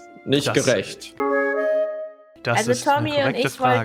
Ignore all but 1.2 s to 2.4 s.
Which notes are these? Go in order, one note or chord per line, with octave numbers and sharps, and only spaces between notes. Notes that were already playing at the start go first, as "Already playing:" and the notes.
Already playing: C#4 G#4
C#5
D#5